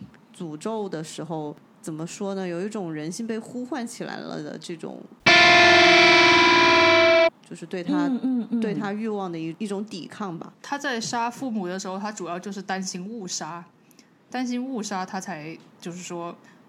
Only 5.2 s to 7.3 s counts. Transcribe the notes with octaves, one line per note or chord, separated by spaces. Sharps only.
E4 F4